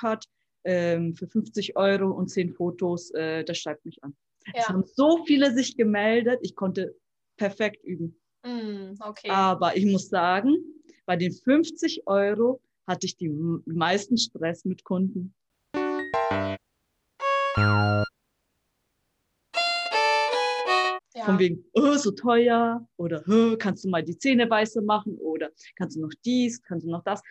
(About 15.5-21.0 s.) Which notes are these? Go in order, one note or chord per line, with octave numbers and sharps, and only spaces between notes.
D4 F#4
A#6
A#4 E5 G5 A5 C6
G2 E5
C#5
G#2 F6
F5
A4 D5
B4 G#5
F#4 D#5